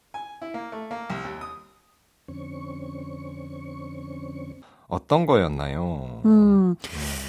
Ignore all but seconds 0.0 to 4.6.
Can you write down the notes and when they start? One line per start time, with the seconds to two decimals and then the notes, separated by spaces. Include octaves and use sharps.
0.14 G#5
0.42 E4
0.54 A#3
0.72 A3
0.91 A#3
1.10 C2
1.25 D#2
1.41 D#6
2.28 F2 D3 C4 C#4 C#6